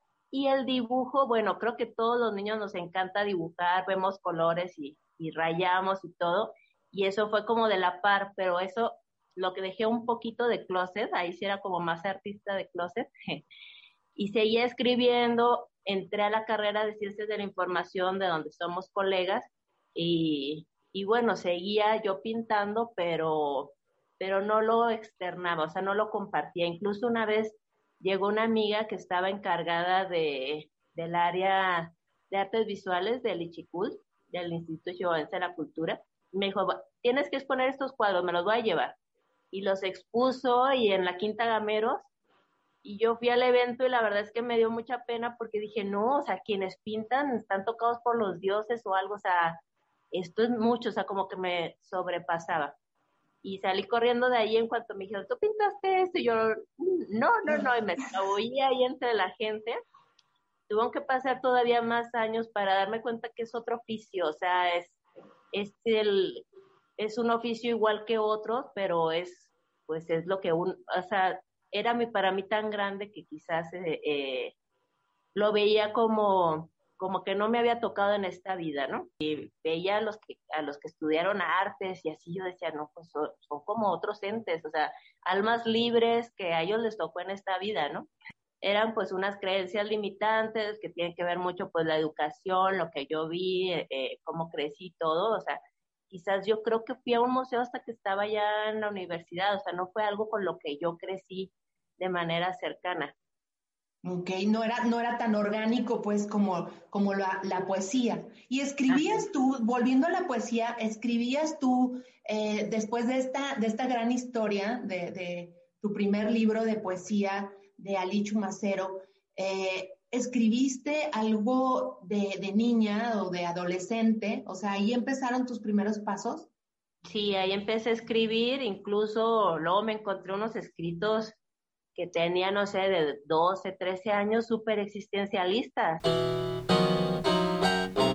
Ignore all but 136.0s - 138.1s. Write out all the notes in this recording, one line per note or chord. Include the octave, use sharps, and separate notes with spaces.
B2 E3 E4
D#3 F3 F#3 B3 C#4 D#5
F3 F#3 D#4 E4
F#2 E5 F#5 G5 A#5
B1 C3 A3 A#5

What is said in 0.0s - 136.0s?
Y el dibujo, bueno, creo que todos los niños nos encanta dibujar, vemos colores y, y rayamos y todo, y eso fue como de la par, pero eso, lo que dejé un poquito de closet, ahí sí era como más artista de closet, y seguía escribiendo, entré a la carrera de ciencias de la información, de donde somos colegas, y y bueno, seguía yo pintando, pero, pero no lo externaba, o sea, no lo compartía. Incluso una vez llegó una amiga que estaba encargada de, del área de artes visuales del Ichicul, del Instituto Chihuahuense de la Cultura, me dijo, tienes que exponer estos cuadros, me los voy a llevar. Y los expuso y en la Quinta Gameros, y yo fui al evento y la verdad es que me dio mucha pena porque dije, no, o sea, quienes pintan están tocados por los dioses o algo, o sea, esto es mucho, o sea, como que me sobrepasaba. Y salí corriendo de ahí en cuanto me dijeron, ¿tú pintaste esto? Y yo, no, no, no, y me escabullí ahí entre la gente. Tuvo que pasar todavía más años para darme cuenta que es otro oficio, o sea, es, es, el, es un oficio igual que otros, pero es, pues es lo que un, o sea, era mi, para mí tan grande que quizás eh, eh lo veía como, como que no me había tocado en esta vida, ¿no? Y veía a los que, a los que estudiaron artes y así yo decía, no, pues son, como otros entes, o sea, almas libres que a ellos les tocó en esta vida, ¿no? Eran pues unas creencias limitantes que tienen que ver mucho pues la educación, lo que yo vi, eh, eh, cómo crecí todo, o sea, quizás yo creo que fui a un museo hasta que estaba ya en la universidad, o sea, no fue algo con lo que yo crecí de manera cercana. Ok, no era, no era tan orgánico pues como, como la, la poesía. Y escribías tú, volviendo a la poesía, escribías tú, eh, después de esta, de esta gran historia de, de, tu primer libro de poesía de Alichu Macero, eh, ¿escribiste algo de, de niña o de adolescente? O sea, ahí empezaron tus primeros pasos. Sí, ahí empecé a escribir, incluso luego me encontré unos escritos que tenía, no sé, de 12, 13 años, súper existencialistas.